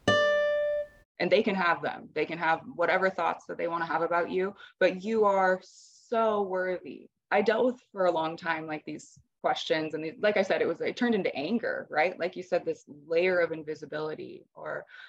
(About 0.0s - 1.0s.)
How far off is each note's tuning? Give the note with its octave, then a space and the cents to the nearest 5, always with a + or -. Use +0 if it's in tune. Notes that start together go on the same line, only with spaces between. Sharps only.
D5 +10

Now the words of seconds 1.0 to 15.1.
And they can have them. They can have whatever thoughts that they want to have about you, but you are so worthy. I dealt with for a long time like these questions and these, like I said, it was it turned into anger, right? Like you said, this layer of invisibility or